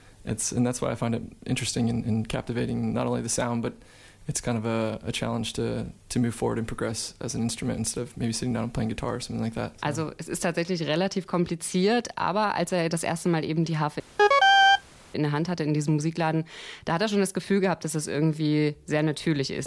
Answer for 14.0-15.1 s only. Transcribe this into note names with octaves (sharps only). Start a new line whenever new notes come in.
G#4
C#5
G5